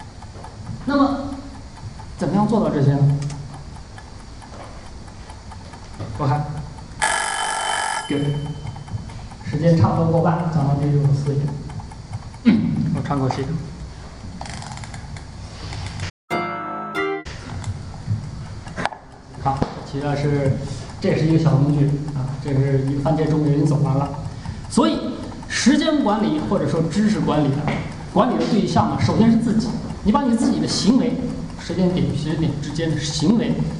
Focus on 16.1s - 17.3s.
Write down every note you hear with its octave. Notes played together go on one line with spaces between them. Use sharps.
G#1 F3 G#3 F5 F#5 D6 E6
D#3 G4 F5 C6 B6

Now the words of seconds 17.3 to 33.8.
其实是，这也是一个小工具啊，这是一个番茄钟已经走完了。所以，时间管理或者说知识管理的管理的对象呢，首先是自己。你把你自己的行为，时间点与时间点之间的行为，